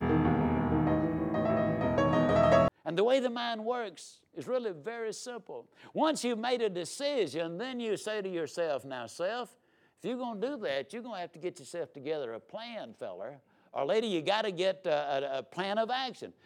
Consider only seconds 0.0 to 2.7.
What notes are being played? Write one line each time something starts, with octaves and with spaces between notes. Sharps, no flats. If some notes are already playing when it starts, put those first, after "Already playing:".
Already playing: E1 E3
D#3
D#2
E1
E1
D#3
A1 D#5
E3
A2
A1 D#5
A1 E5
D#5
E3
E1 D#5
D#3 C#5
E2 D#5
E1 D#5
E5
D#5
C#5 E5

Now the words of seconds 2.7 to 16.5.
And the way the mind works is really very simple. Once you've made a decision, then you say to yourself, Now, self, if you're going to do that, you're going to have to get yourself together a plan, feller. Or lady, you got to get a, a, a plan of action.